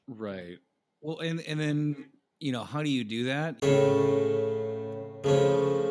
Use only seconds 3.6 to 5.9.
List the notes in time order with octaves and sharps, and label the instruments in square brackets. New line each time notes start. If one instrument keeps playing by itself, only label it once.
[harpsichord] A2 A3 C#4 A4 [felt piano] C#3
[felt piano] C#3 [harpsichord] F3 A3 C#4